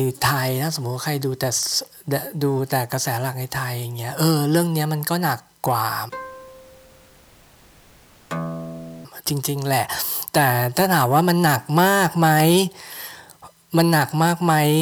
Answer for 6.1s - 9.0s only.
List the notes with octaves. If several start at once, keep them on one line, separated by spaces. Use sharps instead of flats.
C5
E2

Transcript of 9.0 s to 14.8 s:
จริง ๆ แหละแต่ถ้าถามว่ามันหนักมากไหมมันหนักมากไหม